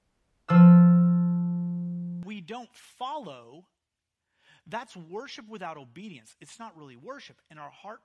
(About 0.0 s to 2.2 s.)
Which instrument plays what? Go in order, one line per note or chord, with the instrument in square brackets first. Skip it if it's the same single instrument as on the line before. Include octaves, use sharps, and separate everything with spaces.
[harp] F3 E6